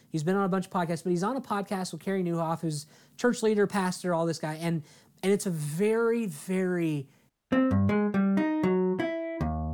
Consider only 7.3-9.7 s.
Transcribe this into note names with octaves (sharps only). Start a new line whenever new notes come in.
C4
G2
G#3
G3
D#4
F#3
E4
D#2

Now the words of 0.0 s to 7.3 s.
He's been on a bunch of podcasts, but he's on a podcast with Carey Nieuwhof, who's church leader, pastor, all this guy, and and it's a very very